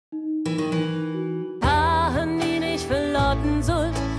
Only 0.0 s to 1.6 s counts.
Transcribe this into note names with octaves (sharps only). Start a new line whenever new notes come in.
D#4
E3 A#4
D#3
E3
D#4
F#4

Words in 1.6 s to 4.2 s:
ha nie nicht verlotten sollt.